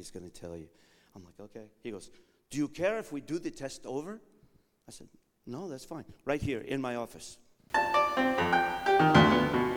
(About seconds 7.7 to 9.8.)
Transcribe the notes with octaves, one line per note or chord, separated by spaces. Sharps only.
A5
D5
C4
F2
G5
G4
D#3
D2
B3
B2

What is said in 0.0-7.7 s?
He's going to tell you. I'm like, okay. He goes, do you care if we do the test over? I said, no, that's fine. Right here in my office.